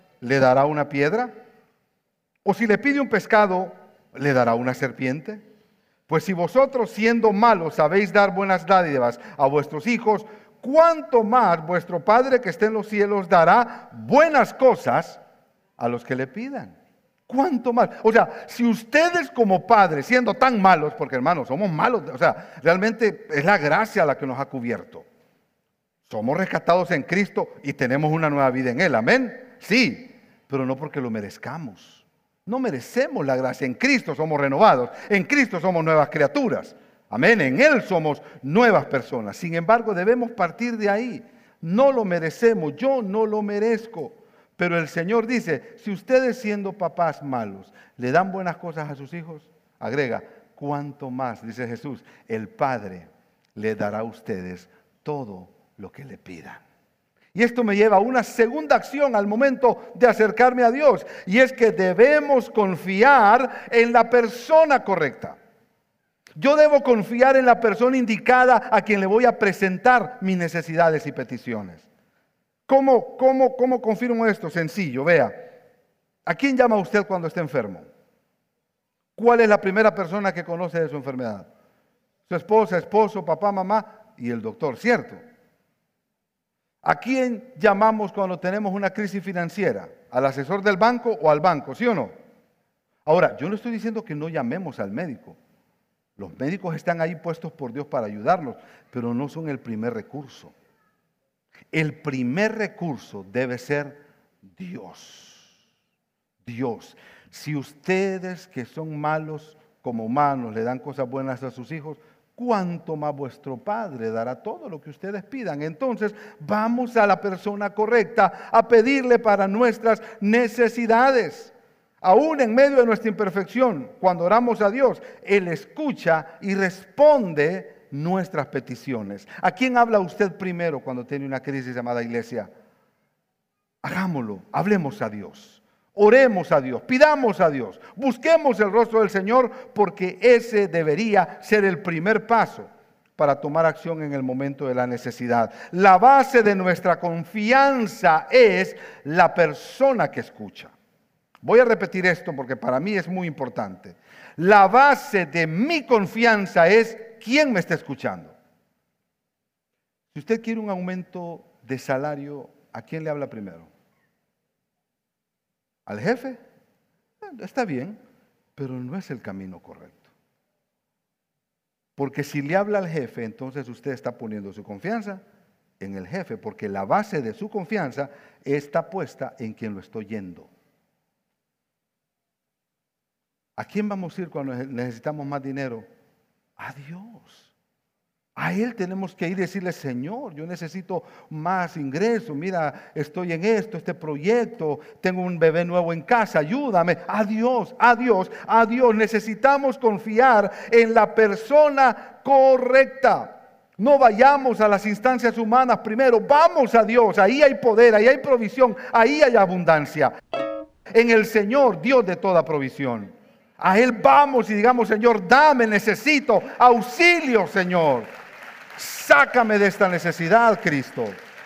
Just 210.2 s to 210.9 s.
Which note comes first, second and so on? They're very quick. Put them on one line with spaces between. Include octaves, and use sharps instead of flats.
E5 C#5 D#4